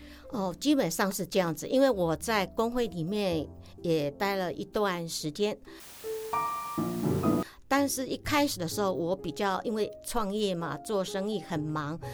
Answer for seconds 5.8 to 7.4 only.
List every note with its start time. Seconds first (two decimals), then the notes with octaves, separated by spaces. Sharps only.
6.04 A4
6.33 A#5 D6
6.78 A#1
7.03 G1 F#2 B2 G3
7.23 D#1 A#1 B3 D4 E4 D#6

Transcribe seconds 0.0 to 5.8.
哦，基本上是这样子，因为我在工会里面也待了一段时间，